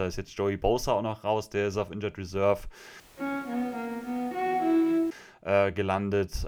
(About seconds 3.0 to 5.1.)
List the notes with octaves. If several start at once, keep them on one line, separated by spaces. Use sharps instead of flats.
C#4
B3
A#3
B3
F#4
E4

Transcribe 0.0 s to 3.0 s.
Da ist jetzt Joey Bosa auch noch raus, der ist auf Injured Reserve